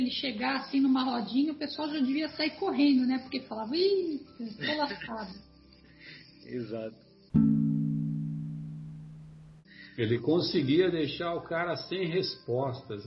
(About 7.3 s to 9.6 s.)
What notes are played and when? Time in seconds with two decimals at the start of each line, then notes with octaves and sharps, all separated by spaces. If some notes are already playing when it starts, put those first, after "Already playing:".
7.34 D#3 A3 C#4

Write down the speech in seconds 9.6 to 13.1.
Ele conseguia deixar o cara sem respostas,